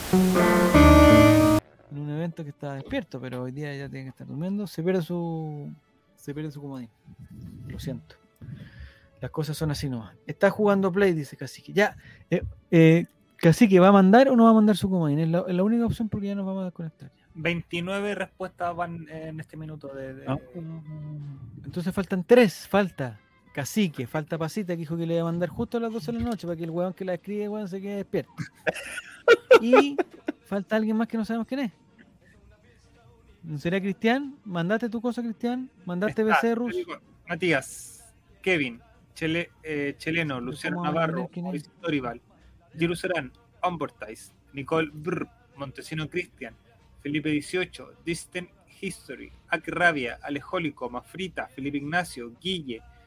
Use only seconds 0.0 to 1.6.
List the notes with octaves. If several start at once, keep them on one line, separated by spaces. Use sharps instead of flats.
F#3
F3 A3
D#2 D4 D#4
A2